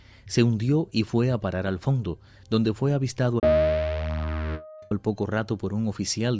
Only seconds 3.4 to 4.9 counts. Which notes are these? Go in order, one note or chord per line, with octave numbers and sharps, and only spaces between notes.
D#2 D#5